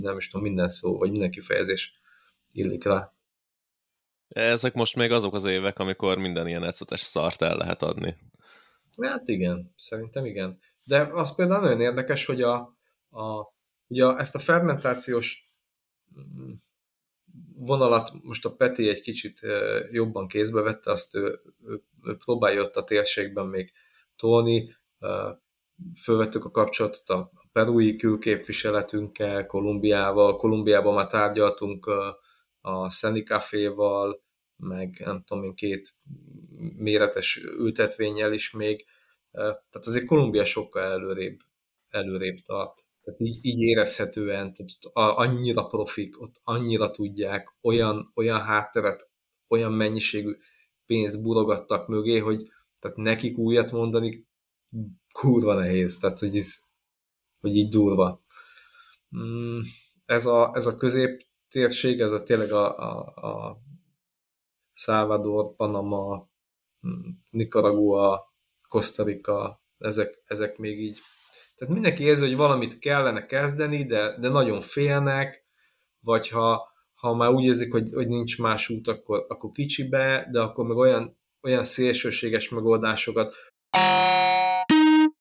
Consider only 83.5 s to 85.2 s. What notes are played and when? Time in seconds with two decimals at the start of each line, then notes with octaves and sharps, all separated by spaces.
83.75 F#5 A#5
84.71 D#4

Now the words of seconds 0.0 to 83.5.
nem is tudom, minden szó, vagy minden kifejezés illik rá. Ezek most még azok az évek, amikor minden ilyen ecetes szart el lehet adni. Hát igen, szerintem igen. De az például nagyon érdekes, hogy a, a, ugye ezt a fermentációs mm, vonalat most a Peti egy kicsit jobban kézbe vette, azt ő, ő, ő próbálja ott a térségben még tolni. Fölvettük a kapcsolatot a perui külképviseletünkkel, Kolumbiával. Kolumbiában már tárgyaltunk a Szeni Caféval, meg nem tudom én, két méretes ültetvényel is még. Tehát azért Kolumbia sokkal előrébb, előrébb tart. Tehát így, így érezhetően, tehát annyira profik, ott annyira tudják, olyan, olyan hátteret, olyan mennyiségű pénzt burogattak mögé, hogy tehát nekik újat mondani kurva nehéz, tehát hogy, ez, hogy így durva. Mm, ez a, ez a középtérség, ez a tényleg a, a, a Salvador, Panama, mm, Nicaragua, Costa Rica, ezek, ezek még így. Tehát mindenki érzi, hogy valamit kellene kezdeni, de, de nagyon félnek, vagy ha, ha már úgy érzik, hogy, hogy nincs más út, akkor, akkor kicsibe, de akkor meg olyan, olyan szélsőséges megoldásokat,